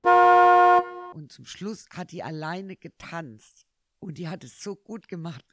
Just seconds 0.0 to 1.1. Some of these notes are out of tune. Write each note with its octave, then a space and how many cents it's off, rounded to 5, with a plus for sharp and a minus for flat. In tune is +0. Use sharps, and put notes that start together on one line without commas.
F4 +40 A#4 +25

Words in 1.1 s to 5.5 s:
Und zum Schluss hat die alleine getanzt. Und die hat es so gut gemacht.